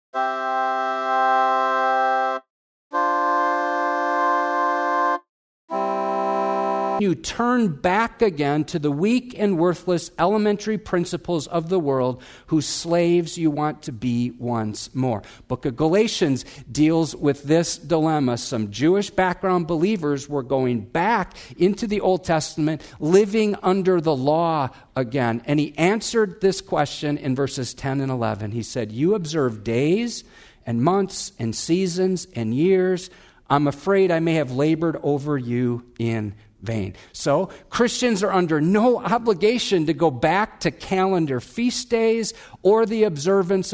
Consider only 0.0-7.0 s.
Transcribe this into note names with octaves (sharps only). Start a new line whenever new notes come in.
C4 G4 C5 E5
D4 F4 C5
G3 C4 E4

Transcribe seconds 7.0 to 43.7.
you turn back again to the weak and worthless elementary principles of the world whose slaves you want to be once more? Book of Galatians deals with this dilemma. Some Jewish background believers were going back into the Old Testament, living under the law again. And he answered this question in verses 10 and 11. He said, You observe days and months and seasons and years. I'm afraid I may have labored over you in vain. So, Christians are under no obligation to go back to calendar feast days or the observance